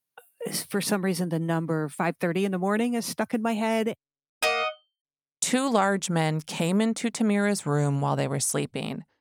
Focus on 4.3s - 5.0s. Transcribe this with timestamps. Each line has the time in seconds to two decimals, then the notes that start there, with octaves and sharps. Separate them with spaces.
4.43 A#3 D#5 F#5